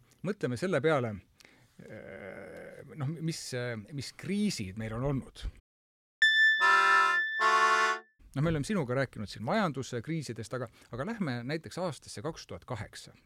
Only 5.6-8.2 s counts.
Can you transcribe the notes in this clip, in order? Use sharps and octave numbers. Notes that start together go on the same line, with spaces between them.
A6
G3 F4 E6
A3 F4 F#4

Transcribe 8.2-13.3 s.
noh, me oleme sinuga rääkinud siin majanduskriisidest, aga, aga lähme näiteks aastasse kaks tuhat kaheksa